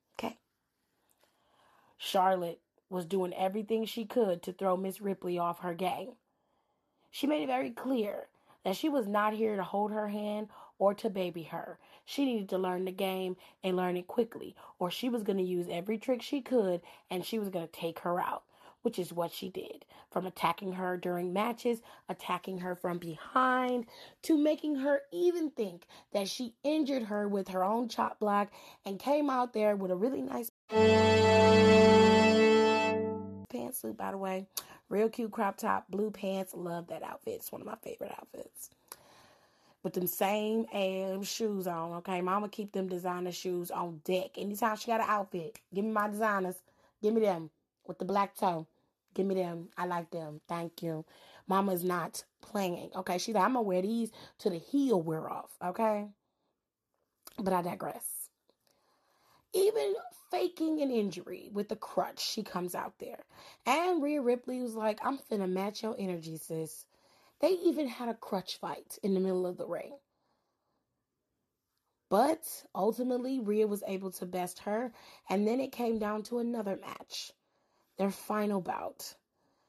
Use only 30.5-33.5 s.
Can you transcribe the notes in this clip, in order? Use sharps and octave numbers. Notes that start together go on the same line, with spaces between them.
G2 A3 A4 E5